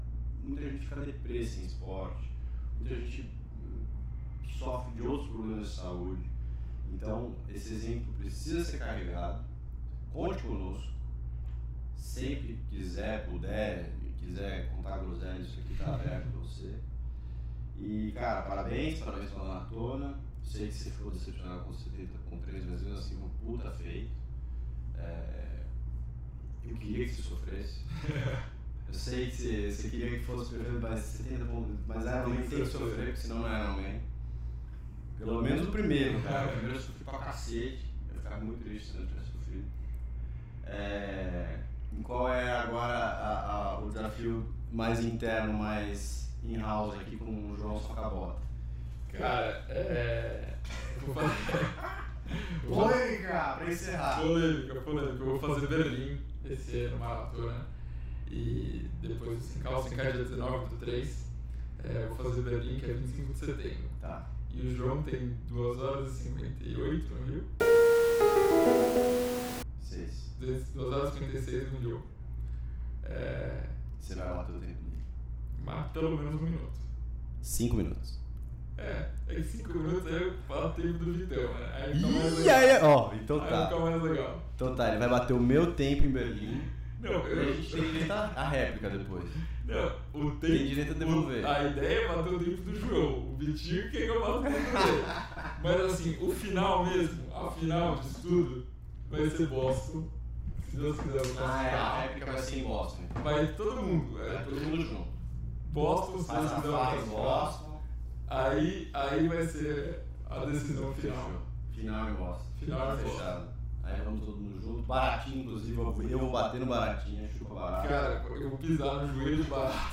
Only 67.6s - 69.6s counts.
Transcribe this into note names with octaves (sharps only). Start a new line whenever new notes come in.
A#4
G#4
G4
E4
B3
B3
B3